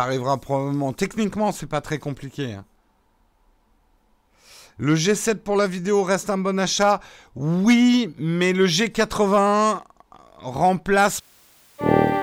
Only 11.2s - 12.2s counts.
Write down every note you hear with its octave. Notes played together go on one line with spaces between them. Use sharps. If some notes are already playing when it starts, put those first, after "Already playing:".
D#1 D4 G4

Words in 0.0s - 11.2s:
arrivera probablement. Techniquement, c'est pas très compliqué. Hein. Le G7 pour la vidéo reste un bon achat. Oui, mais le G81 remplace